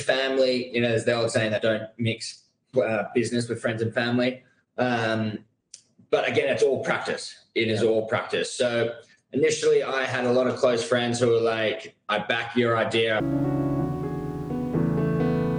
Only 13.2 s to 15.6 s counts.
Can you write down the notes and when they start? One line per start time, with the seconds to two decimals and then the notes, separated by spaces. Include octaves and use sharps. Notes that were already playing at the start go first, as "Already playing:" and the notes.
Already playing: C#2 C#3 E3 C#4 E4
13.32 D4
13.44 F#4
13.55 E4
13.79 E2 D3 F#4
14.03 G#4
14.50 B3
14.73 E2 C#3 E3 A3
14.97 A3
15.20 B3